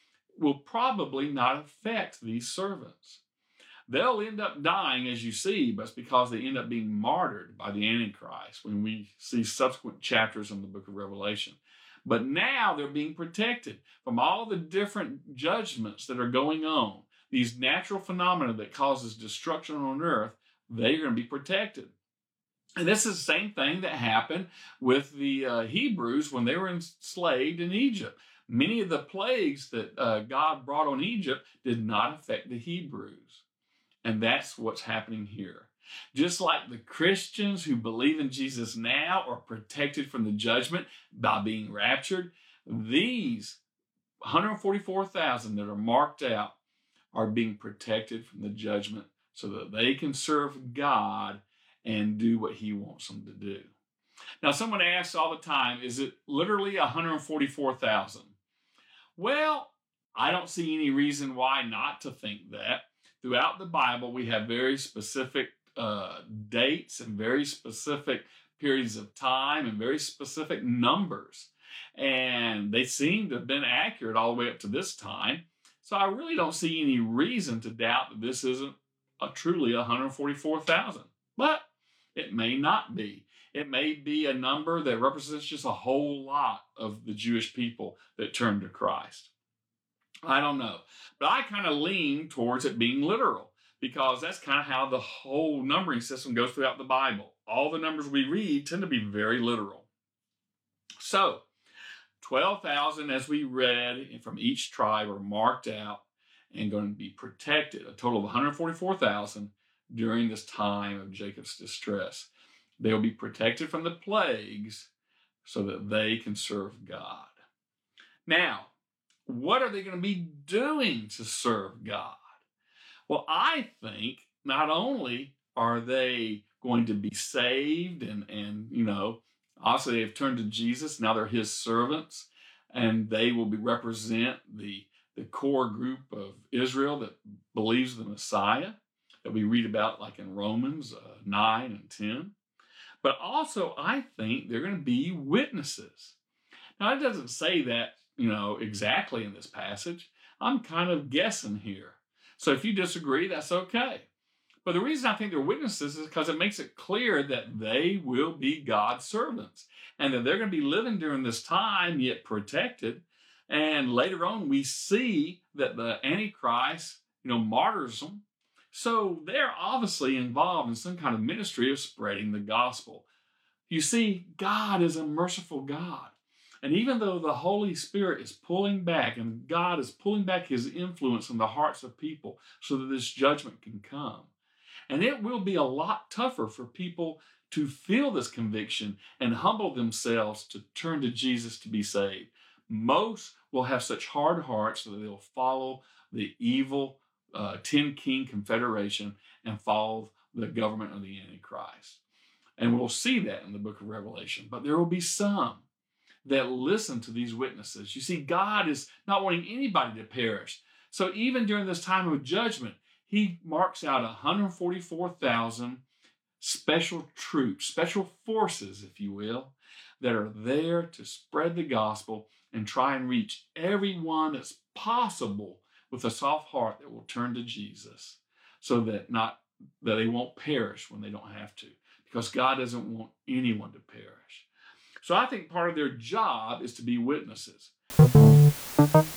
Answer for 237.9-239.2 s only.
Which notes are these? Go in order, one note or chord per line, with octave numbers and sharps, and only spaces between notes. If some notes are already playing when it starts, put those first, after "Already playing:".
B2 D#3 B3
A2 D3 A3
D3 D4
D#3 D#4